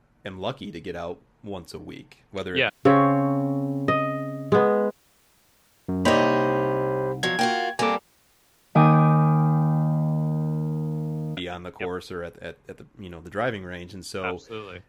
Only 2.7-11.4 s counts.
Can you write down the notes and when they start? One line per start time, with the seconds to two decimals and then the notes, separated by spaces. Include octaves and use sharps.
2.85 C#3 C4 C#5
3.88 D#5
4.52 G#3 B3
5.89 F#2
6.05 C2 A#3 D#4 G4 C5 C#5 D#5 B5
7.23 B2 F3 F#3 G#6
7.39 A#3 F4 F#4 G5
7.79 G3 A#3 C4 A4 G#5 D6
8.75 D#2 D#3 G5 G#5 D6 D#6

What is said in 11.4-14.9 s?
be on the course yep. or at, at, at, the you know the driving range, and so Absolutely.